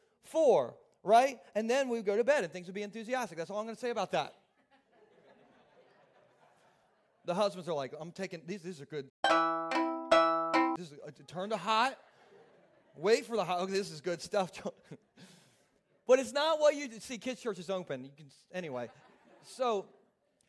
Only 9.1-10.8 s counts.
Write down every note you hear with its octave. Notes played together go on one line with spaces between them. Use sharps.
G5
E3 E5
C4 E4
E3 E5
C4 E4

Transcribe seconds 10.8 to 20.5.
This is uh, turn to hot, wait for the hot. Okay, this is good stuff. but it's not what you see. Kids' church is open. You can anyway. So